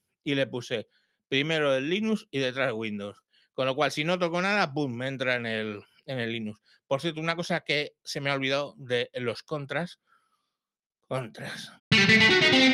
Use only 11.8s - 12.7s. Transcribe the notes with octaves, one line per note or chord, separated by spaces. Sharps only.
A3
G3
A3
A3
F#4
D#4
C4